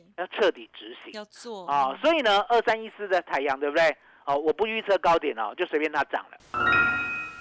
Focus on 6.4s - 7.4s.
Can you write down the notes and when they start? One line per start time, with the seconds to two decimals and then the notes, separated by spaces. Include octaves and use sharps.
6.54 E6
6.60 F6
6.66 A#6
6.72 D#7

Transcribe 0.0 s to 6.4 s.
要彻底执行要做啊。所以呢，二三一四的太阳，对不对？哦，我不预测高点哦，就随便它涨了。